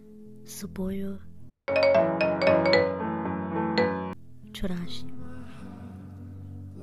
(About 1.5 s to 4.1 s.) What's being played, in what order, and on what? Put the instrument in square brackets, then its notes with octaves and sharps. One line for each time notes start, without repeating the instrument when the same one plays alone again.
[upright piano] F#1 [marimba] C#5
[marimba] D#5
C#5
[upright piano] F#2 E3 [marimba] E5
[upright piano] F#1 [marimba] D#5
[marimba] C#5
[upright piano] F#2 E3 [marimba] D#5
[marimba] C#5
[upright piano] F#2 [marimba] B4
[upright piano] E3 A3
F#2
E3 A3
[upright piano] F#2 [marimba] B4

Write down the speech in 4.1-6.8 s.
вчорашнім.